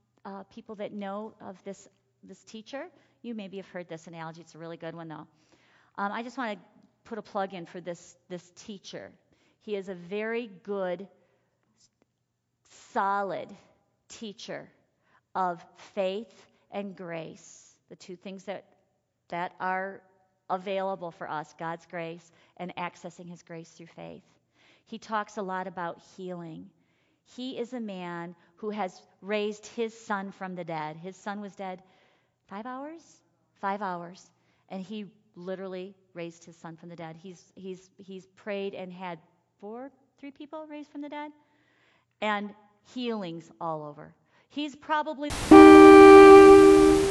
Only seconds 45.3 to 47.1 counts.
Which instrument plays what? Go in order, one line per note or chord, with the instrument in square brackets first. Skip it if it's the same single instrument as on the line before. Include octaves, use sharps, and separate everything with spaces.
[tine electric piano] D#4 [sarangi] G4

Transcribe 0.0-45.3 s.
uh, people that know of this this teacher. You maybe have heard this analogy. It's a really good one, though. Um, I just want to put a plug in for this, this teacher. He is a very good, solid teacher of faith and grace, the two things that, that are available for us God's grace and accessing His grace through faith. He talks a lot about healing. He is a man who has raised his son from the dead. His son was dead Five hours? Five hours. And he literally raised his son from the dead. He's, he's, he's prayed and had four, three people raised from the dead, and healings all over. He's probably